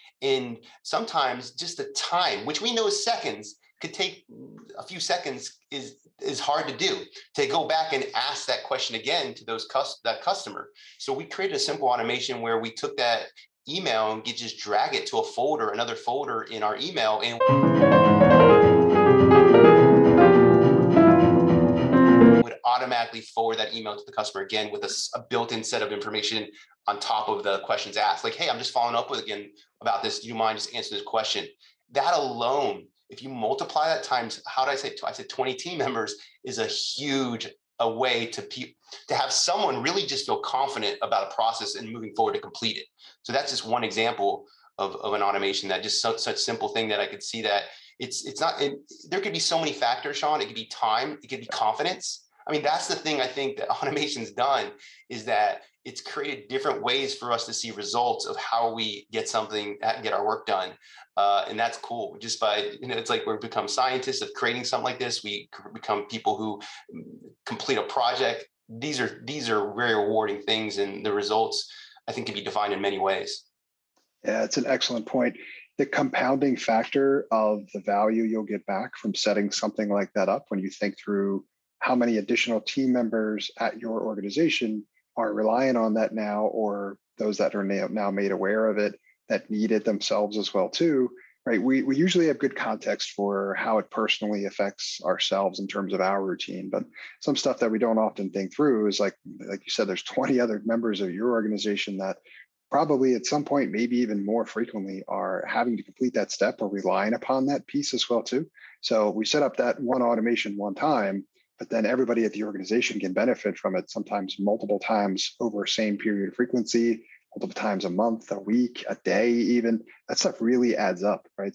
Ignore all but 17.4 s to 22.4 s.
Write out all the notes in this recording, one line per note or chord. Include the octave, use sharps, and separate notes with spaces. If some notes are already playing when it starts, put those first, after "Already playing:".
Already playing: C5
C#3
E3
G#2 C#5
E3 C5
G#2
E2 C#5
C5
E3
A#4
E3 G#4
F2
F3
G2 G#4
C3 G4
F2
G#4
F3 G4
G4
A#2
A#4
E3 G#4
C3
E3
E2
F4
F3 G4
A#2
E3
C#3
F3
G2 E4
E3 F4
F2
E3
E2
E3
C3
F3 C4
A#2
E3 A#3